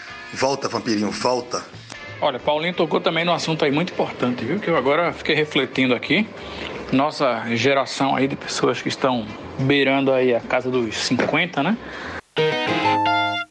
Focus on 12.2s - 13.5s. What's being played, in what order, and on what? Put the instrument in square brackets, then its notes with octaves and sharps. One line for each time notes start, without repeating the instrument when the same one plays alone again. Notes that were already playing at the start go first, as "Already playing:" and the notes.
[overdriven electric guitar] D#3 [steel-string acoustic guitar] A#4
[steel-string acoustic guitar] B3 [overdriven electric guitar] D#4
[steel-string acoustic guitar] D#3 F3 E4 [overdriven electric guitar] C4 G#4
[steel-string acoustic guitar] G#2 A5
[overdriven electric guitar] F5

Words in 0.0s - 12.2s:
Volta, vampirinho, volta. Olha, Paulinho tocou também num assunto aí muito importante, viu? Que eu agora fiquei refletindo aqui. Nossa geração aí de pessoas que estão beirando aí a casa dos 50, né?